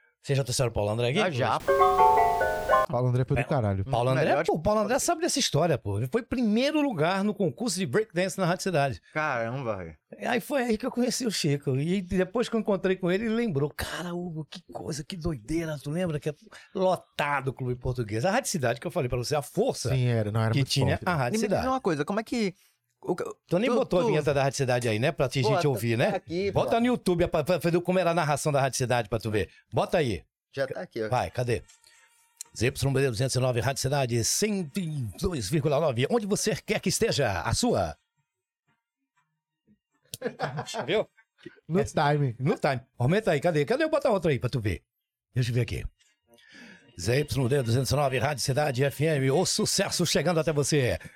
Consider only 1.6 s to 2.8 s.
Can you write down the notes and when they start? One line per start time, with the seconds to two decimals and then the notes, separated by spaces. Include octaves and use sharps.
1.68 G4 C#5 D6
1.79 G4 C#5 F#5 C#6 D#6
1.98 G#4 B4 F#5 A5 C#6
2.17 A4 F5 G5 B5
2.41 C5 D#5
2.69 C5 D5 D#5 G5 C6 D6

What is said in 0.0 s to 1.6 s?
Vocês já trouxeram o Paulo André aqui? Ah, já.